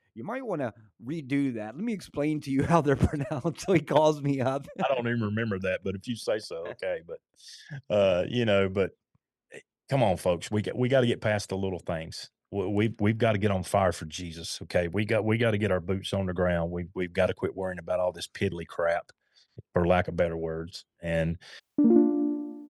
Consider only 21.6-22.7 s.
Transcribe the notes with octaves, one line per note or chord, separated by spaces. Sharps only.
D4
A#3
F4
D4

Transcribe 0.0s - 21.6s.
"You might want to redo that. Let me explain to you how they're pronounced." So he calls me up. I don't even remember that, but if you say so, okay. But uh, you know, but eh, come on, folks, we got we got to get past the little things. We- We've we've got to get on fire for Jesus. Okay, we got we got to get our boots on the ground. We we've got to quit worrying about all this piddly crap. for lack of better words. And